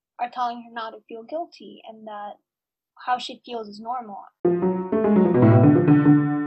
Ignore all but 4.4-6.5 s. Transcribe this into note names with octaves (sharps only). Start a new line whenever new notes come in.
F3
F#3
A3
G#3
F#3
F3
B2
A2
B2
D3
F3
D3
D3